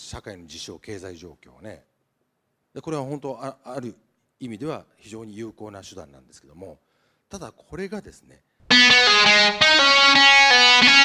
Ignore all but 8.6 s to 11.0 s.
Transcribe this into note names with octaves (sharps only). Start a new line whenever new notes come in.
B3
B3
G#3
G#3
D#4
C#4
C#4
B3
B3
C#4